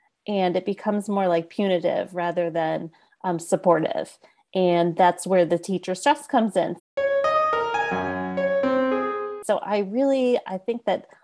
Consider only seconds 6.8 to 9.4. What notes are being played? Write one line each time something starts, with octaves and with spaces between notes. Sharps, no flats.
C#5
D#5
A#4
G#5
F#2
C#5
C4
G#4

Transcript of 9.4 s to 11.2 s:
So i really i think that